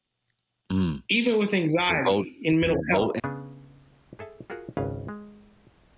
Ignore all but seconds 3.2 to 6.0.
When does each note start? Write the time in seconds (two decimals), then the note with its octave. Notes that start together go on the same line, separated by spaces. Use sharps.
3.24 C#3 B3 D4 G#4
4.19 G#4 A4 E5 A5
4.50 F4 F#4 G#4 A#4 F#5
4.77 G#1 C#2 C#3 C#4 B4 F5
5.08 G#3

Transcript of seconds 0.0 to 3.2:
Mm. Even with anxiety revolt, in mental revolt health.